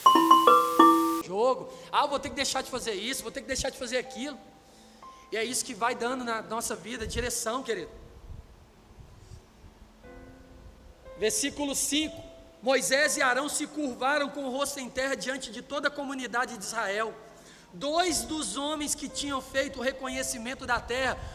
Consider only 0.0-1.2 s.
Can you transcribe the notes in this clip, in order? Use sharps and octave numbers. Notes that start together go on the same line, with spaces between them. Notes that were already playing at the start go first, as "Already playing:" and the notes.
C6
E4 B5
C6
B4 D6
E4 D6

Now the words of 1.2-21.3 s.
jogo, ah, vou ter que deixar de fazer isso, vou ter que deixar de fazer aquilo, e é isso que vai dando na nossa vida direção, querido. Versículo 5: Moisés e Arão se curvaram com o rosto em terra diante de toda a comunidade de Israel dois dos homens que tinham feito o reconhecimento da terra,